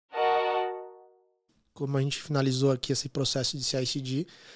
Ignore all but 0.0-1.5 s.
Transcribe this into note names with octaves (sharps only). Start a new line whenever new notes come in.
F#4 A#4 D#5 F#5 A5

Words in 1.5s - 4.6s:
Como a gente finalizou aqui esse processo de CICD,